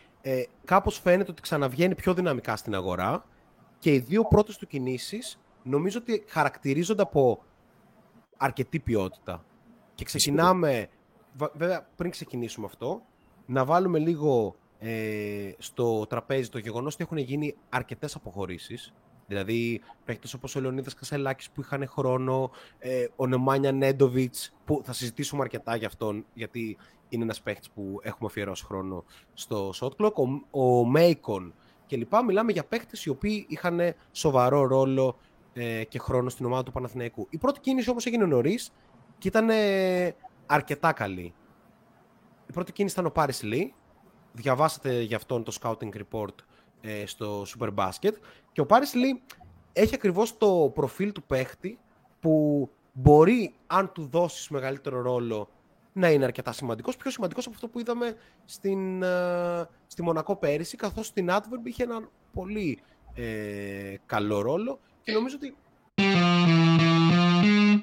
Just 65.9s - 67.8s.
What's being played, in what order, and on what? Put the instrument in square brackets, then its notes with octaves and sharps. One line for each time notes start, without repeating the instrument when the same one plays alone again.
[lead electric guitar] G3
F3
E3
E3
F3
G#3